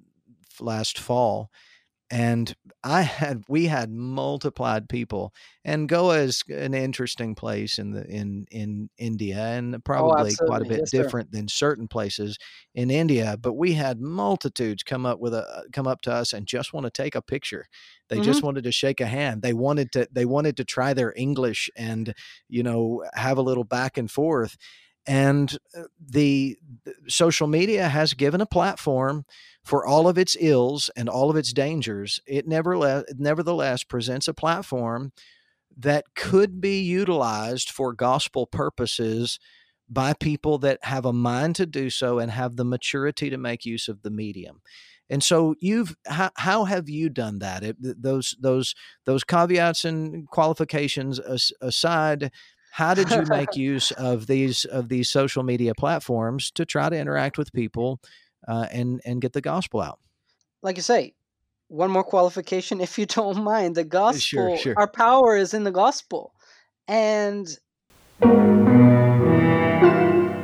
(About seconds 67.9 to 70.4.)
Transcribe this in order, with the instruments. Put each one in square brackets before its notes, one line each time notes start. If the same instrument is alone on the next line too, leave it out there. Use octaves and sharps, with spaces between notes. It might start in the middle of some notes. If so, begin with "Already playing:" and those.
[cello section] G#2 [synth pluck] A#3 F#4 A#4
[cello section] B2 [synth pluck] B3
[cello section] G2 A#2 E3
[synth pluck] F4 F5 E7